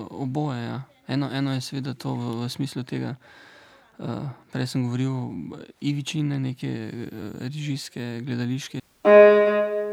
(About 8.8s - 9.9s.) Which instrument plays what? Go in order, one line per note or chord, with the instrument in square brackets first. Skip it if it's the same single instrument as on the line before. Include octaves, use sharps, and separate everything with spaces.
[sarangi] G#3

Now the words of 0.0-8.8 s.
oboje. Ja. Eno, eno je seveda to v, v smislu tega. Uh, prej sem govoril Ivičine, neke uh, režijske, gledališke